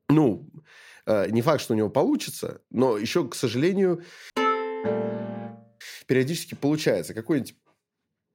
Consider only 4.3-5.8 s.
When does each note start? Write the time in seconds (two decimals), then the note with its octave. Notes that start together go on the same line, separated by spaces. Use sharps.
4.37 C4 A4
4.84 A#2 G3 A3